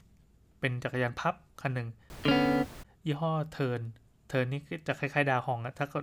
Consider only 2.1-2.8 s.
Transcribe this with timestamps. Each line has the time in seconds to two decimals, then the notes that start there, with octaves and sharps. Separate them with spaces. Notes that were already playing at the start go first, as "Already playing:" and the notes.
2.25 D3
2.28 C#4
2.31 B3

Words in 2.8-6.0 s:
ยี่ห้อเทิร์นเทิร์นนี่จะคล้ายๆดาฮองอะถ้า